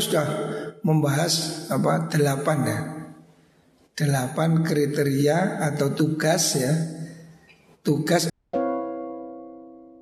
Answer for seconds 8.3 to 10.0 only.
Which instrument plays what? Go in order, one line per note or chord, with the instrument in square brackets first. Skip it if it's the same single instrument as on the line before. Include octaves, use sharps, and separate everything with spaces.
[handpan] C4 E4 B4 C#5 F5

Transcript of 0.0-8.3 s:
sudah membahas apa delapan ya. Delapan kriteria atau tugas ya. Tugas